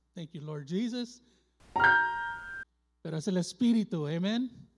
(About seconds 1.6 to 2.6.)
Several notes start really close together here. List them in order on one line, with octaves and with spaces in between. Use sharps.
A#5 F6 G6